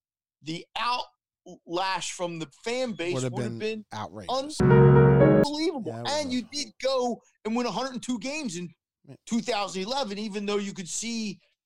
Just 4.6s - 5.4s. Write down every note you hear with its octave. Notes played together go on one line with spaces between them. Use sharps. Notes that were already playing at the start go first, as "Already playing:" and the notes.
Already playing: C#2 B2 F#3
A#4
A#4
D#3 G#3 C#5